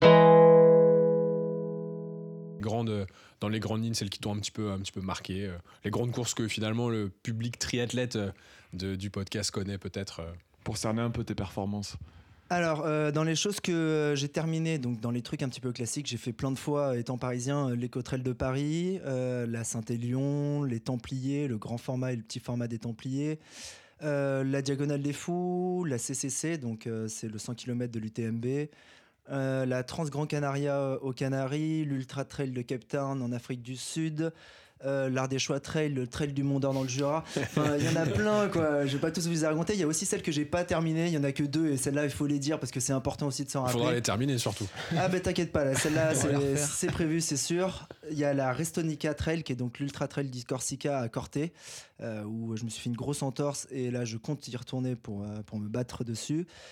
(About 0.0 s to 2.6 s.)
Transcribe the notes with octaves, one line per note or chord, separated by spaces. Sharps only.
E3 G#3 A#5